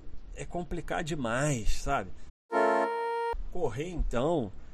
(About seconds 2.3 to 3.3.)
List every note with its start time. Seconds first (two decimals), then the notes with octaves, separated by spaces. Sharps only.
2.52 A3 C#4 F4 A4 A#4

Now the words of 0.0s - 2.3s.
é complicado demais, sabe?